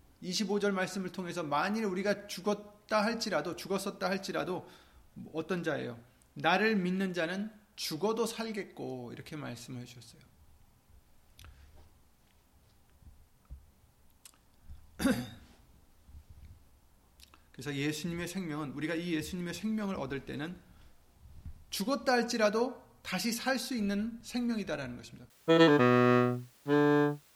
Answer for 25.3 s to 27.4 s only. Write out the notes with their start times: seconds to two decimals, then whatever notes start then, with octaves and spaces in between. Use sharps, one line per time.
25.48 E3
25.58 E3
25.68 D3
25.79 B2
26.68 D3